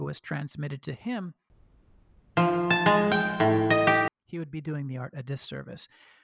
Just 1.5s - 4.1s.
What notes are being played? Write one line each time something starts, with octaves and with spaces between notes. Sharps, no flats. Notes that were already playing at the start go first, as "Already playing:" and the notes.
F3
A5
G#3
G5
A2
D#5
G4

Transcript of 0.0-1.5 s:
was transmitted to him,